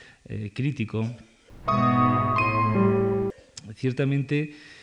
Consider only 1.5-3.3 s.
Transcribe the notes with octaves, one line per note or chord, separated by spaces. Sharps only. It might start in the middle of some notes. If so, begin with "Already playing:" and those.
G#2 B2 E5 C#6 D#6
A2 C6 D#7
G3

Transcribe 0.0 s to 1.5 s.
eh, crítico,